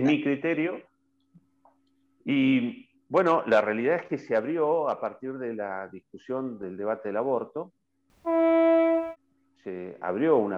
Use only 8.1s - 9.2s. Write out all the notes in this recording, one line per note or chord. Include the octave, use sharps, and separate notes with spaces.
E4